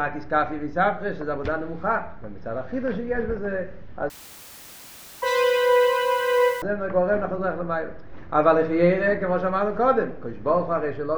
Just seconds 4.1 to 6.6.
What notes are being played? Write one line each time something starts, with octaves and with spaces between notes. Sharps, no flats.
B4 C5 B5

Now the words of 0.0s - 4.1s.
רק איסקפי ויסבכה, שזה עבודה נמוכה. ומצד החידוש שיש בזה, אז